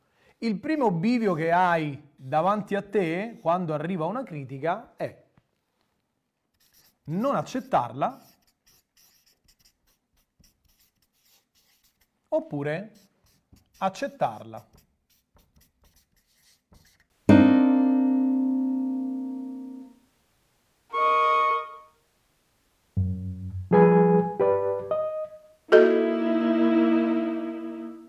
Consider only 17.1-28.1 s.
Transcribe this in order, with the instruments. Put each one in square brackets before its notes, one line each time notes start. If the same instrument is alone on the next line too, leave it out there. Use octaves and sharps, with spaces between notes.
[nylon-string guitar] A#3 C4 D4 D#4
[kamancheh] A#4 D#5 [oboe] C#6
[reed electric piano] F#2
F3 G3 G#4 B4 G#5
G4 B4 D5
D#5
[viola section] A#3 D#4 E4 [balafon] F#4 A4 D#5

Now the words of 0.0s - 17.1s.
Il primo bivio che hai davanti a te quando arriva una critica è non accettarla oppure accettarla.